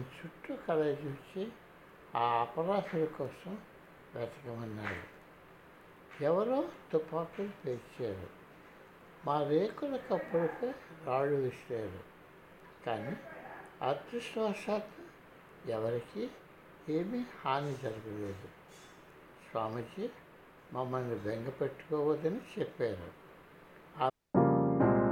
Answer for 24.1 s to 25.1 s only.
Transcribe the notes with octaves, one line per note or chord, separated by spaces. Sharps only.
F2 C#3 G3 A#3 F4
C2 A#2 G#3 C4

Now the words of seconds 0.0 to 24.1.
చుట్టూ కలజూచి ఆ అపరాధుల కోసం వెతకమన్నారు ఎవరో తుపాకులు పేర్చారు. మా రేకుల కప్పులపై రాళ్ళు విసిరారు కానీ అదృష్టవశాత్తు ఎవరికి ఏమీ హాని జరగలేదు. స్వామీజీ మమ్మల్ని బెంగపెట్టుకోవద్దని చెప్పారు. ఆ